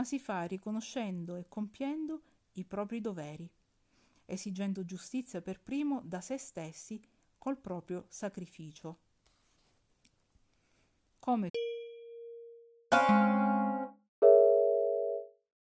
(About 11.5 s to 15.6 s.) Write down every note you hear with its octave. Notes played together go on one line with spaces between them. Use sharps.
A#4
C4 C#4 F5 B5 C#6 F#6
G#3
G#4 A#4 C#5 E5